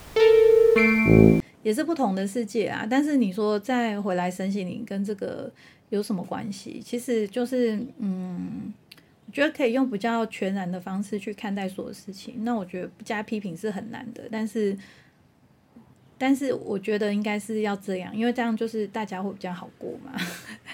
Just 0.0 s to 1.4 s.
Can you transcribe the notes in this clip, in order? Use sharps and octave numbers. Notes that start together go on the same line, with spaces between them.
A4 A#4
A3 C7 D7
A1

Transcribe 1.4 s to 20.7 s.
也是不同的世界啊。但是你说再回来申请你跟这个有什么关系？其实就是嗯。觉得可以用比较全然的方式去看待所有事情。那我觉得不加批评是很难的，但是，但是我觉得应该是要这样，因为这样就是大家会比较好过嘛。